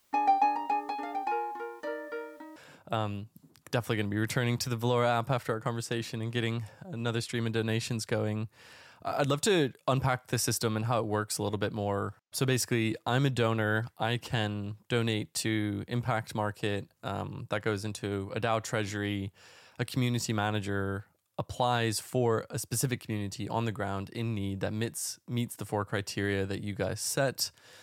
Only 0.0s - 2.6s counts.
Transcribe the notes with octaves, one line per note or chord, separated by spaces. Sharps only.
D4 G#4 G#5
G5
D4 G#4 G#5
A#5
D4 G#4 G#5
G#5
D4 G#4 F5
G5
F4 A#4 G#5
F4 A#4
D#4 A#4 D5
D#4 A#4
D#4